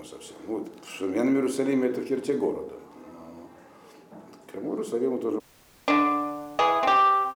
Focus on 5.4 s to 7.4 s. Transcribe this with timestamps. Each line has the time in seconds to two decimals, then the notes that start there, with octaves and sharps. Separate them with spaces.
5.88 D3 D4
6.59 E3 G#4
6.83 C4 G4